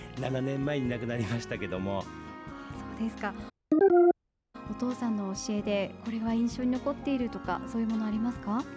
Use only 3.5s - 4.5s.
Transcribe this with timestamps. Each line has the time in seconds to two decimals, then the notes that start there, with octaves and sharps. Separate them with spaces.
3.72 D#4
3.81 G4
3.90 F4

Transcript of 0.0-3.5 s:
7年前に亡くなりましたけども ですか？